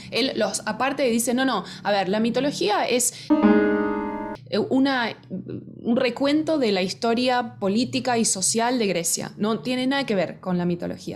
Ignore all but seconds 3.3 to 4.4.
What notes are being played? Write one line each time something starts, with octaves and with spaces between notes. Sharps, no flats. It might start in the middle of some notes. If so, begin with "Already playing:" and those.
Already playing: D4 D#4
G#3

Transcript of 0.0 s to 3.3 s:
Él los aparte dice, no, no, a ver, la mitología es